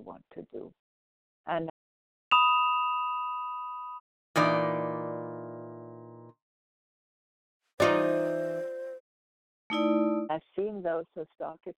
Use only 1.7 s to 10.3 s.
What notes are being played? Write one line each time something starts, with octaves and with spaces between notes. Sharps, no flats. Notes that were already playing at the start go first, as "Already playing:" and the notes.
B5 D#6 E7 F7
A#2 E3 D#4 D5
E3 D#4 F4 C5 D5
A3 D#4 E4 D5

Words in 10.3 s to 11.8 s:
I've seen those who started